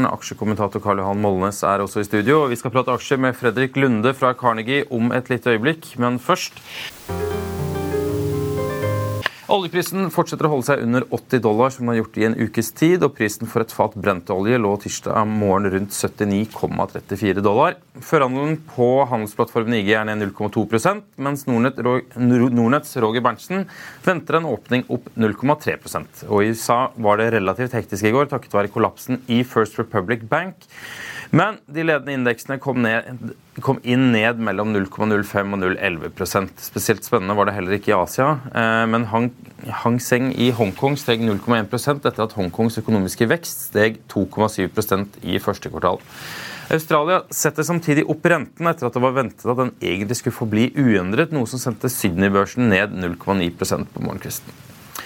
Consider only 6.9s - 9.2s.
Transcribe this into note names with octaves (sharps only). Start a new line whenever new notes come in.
F2 G4
G#4
G#3 G4
D3
G4
D4
G#4
G#2
C4
G3 C5
D5
G#2 C5